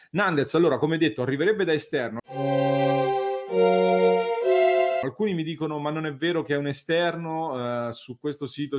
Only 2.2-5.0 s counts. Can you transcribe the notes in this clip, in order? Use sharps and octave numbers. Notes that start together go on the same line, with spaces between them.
C#3 G4 C5 G5
F#3 A#4 F5
F#4 C5 E5 F5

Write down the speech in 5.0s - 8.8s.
Alcuni mi dicono, ma non è vero che è un esterno, eh, su questo sito